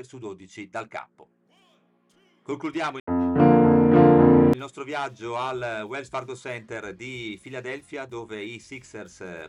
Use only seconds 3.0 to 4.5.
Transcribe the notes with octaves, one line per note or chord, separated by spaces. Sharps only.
F2
D3 F3 A#3
F2
D3 F3 A#3
F2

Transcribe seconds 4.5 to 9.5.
il nostro viaggio al Wells Fargo Center di Philadelphia dove i Sixers